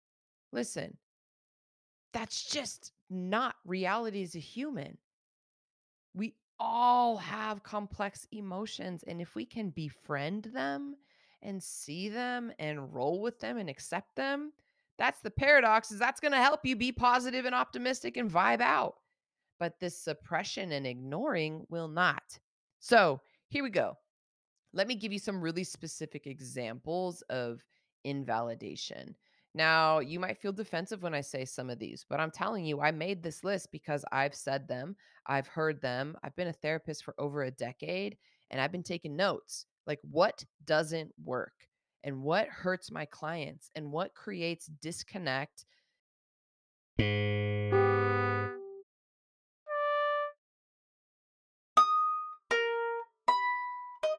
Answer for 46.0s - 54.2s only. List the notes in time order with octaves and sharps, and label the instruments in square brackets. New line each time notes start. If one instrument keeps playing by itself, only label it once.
[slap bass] G#2
[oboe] B3 [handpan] G4
[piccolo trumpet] D5
[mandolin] D#6
A#4
B5
D#5